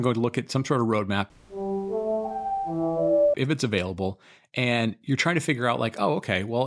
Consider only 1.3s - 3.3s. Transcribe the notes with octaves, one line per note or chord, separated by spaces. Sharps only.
G3
A3
G5
E3
D5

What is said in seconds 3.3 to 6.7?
if it's available, and you're trying to figure out like, oh, okay, well,